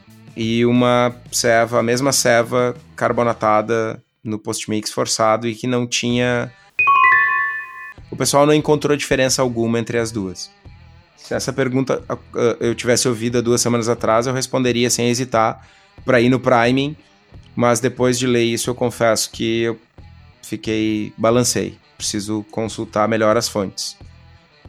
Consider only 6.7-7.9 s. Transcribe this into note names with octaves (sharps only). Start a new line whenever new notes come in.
D#7
C#6
C6
B6
A6